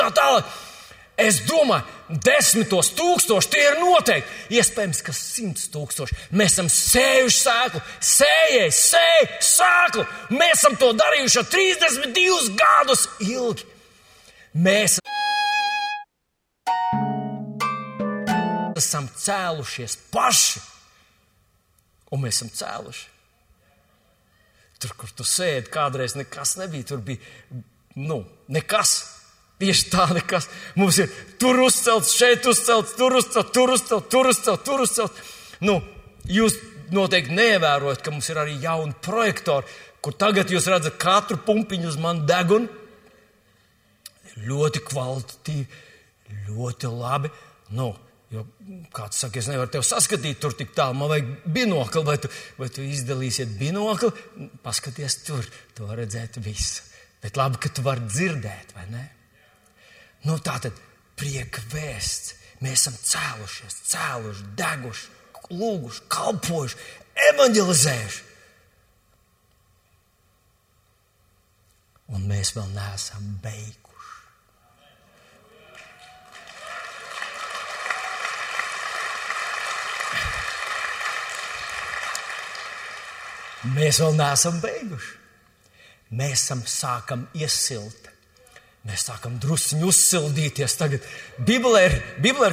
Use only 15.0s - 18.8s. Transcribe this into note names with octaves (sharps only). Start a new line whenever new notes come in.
G#5
F#5 A#5
C#3 G#3 A3
C5 D6
G#3 B4 D5
F3 G#3 A3 F#5 G5 A5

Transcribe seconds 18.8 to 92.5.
esam cēlušies paši. Un mēs esam cēluši. Tur, kur tu sēdi, kādreiz nekas nebija. Tur bija, nu, nekas. Tieši tā nekas. Mums ir tur uzcelts, šeit uzcelts, tur uzcelts, tur uzcelts, tur uzcelts, tur uzcelts. Nu, jūs noteikti neievērojat, ka mums ir arī jauni projektori, kur tagad jūs redzat katru pumpiņu uz manu degunu. Ļoti kvalitatīvi, ļoti labi. Nu, Jo kāds saka, es nevaru tevi saskatīt tur tik tālu, man vajag binokli, vai tu, vai tu izdalīsiet binokli, paskaties tur, to redzēt visu. Bet labi, ka tu vari dzirdēt, vai ne? Nu, tā tad prieka vēsts. Mēs esam cēlušies, cēluši, deguši, lūguši, kalpojuši, evanģelizējuši. Un mēs vēl neesam beiguši. Mēs vēl neesam beiguši. Mēs esam sākam iesilt Mēs sākam druskuļi uzsildīties. Tagad Bībelē ir, Bībelē